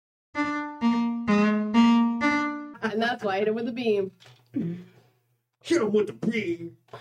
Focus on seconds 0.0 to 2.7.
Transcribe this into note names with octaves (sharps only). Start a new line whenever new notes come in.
D4
A#3
G#3
A#3
D4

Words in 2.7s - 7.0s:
and that's why I hit him with the beam. Hit him with the beam.